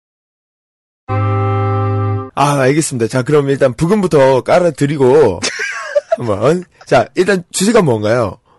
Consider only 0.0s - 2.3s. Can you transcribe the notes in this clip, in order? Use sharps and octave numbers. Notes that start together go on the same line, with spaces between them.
G#2 C4 G4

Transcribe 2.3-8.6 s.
아, 알겠습니다. 자, 그럼 일단 브금부터 깔아드리고 한번 자, 일단 주제가 뭔가요?